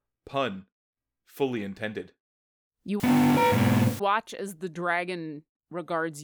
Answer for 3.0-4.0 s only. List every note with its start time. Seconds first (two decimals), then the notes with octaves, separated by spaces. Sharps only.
3.04 D3 B3
3.37 B4 A#5
3.52 G#2 B2